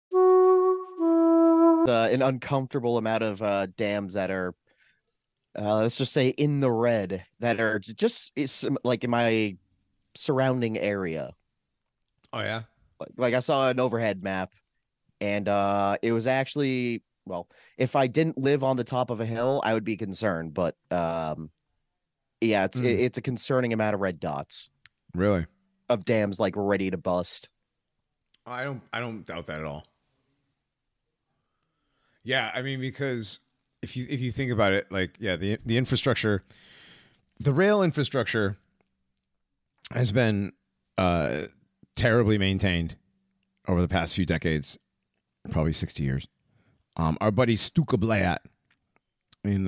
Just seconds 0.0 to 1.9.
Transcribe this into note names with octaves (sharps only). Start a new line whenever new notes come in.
F#4
E4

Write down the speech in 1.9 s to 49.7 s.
uh, an uncomfortable amount of uh, dams that are, uh, let's just say, in the red that are just it's like in my surrounding area. Oh yeah, Like, like I saw an overhead map, and uh, it was actually well, if I didn't live on the top of a hill, I would be concerned. But um, yeah, it's Hmm. it, it's a concerning amount of red dots really? of dams like ready to bust. I don't I don't doubt that at all. Yeah, I mean because if you if you think about it, like yeah, the the infrastructure, the rail infrastructure has been uh, terribly maintained over the past few decades, probably sixty years. Um, our buddy Stuka Blayat in